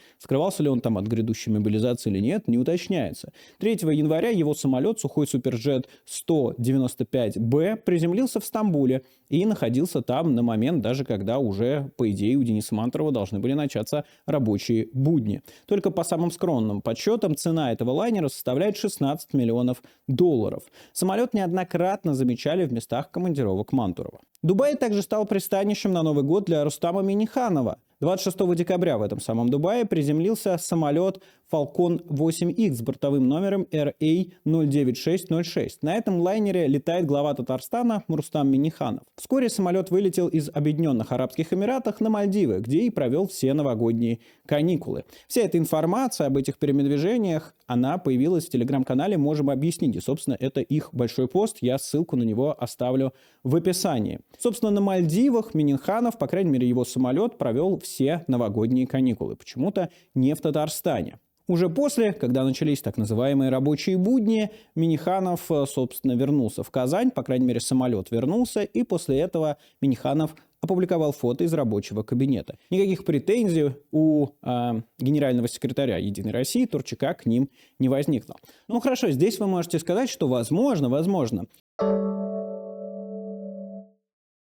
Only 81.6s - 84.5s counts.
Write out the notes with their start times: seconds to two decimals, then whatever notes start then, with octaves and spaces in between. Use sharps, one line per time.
81.79 G3 A4 C#5 D5 E5